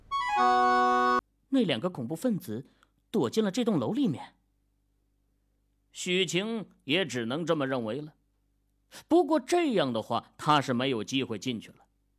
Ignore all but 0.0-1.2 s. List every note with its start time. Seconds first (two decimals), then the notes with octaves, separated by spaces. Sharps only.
0.12 C#6
0.20 B5
0.29 G#5
0.36 B3 F#4 F#5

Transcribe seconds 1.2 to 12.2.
那两个恐怖分子躲进了这栋楼里面？许晴也只能这么认为了。不过这样的话，他是没有机会进去了。